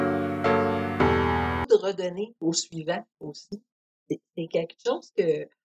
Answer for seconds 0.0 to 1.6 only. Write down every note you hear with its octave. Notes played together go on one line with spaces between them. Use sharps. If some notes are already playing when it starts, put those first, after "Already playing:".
Already playing: G2 D3 F#3 A#3 F#4
G2 D3 F#3 A#3 A4
E2 B2 G3 A4